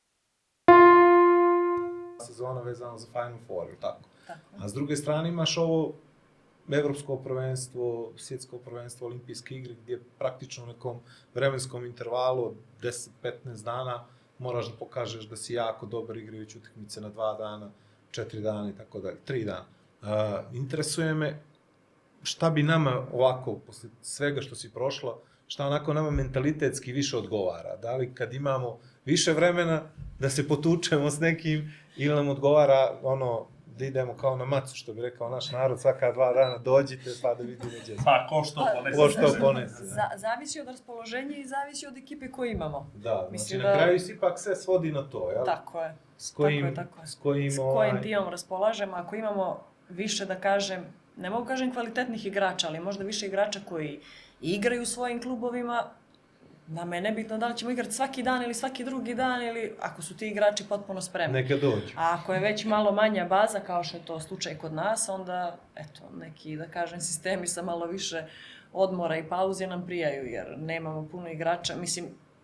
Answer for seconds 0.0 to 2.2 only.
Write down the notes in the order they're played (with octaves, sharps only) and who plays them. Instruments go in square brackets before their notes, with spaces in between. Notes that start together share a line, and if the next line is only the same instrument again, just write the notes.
[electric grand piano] F4